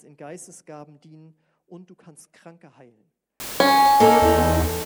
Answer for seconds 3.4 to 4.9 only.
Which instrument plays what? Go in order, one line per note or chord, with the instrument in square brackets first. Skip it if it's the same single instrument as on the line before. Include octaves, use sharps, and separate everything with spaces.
[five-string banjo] C#4
[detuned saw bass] A#3 [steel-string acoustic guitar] D#4 A4
[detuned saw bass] E2